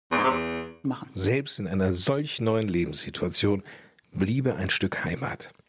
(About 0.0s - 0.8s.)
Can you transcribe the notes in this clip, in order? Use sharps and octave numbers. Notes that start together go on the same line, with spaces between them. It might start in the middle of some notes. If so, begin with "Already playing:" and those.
E2
G#2
C3
E2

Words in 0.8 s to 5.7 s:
machen. Selbst in einer solch neuen Lebenssituation bliebe ein Stück Heimat,